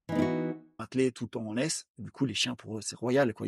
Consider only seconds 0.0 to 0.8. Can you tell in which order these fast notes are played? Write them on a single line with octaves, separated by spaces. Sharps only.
E3 D#4 B3 E4 F#4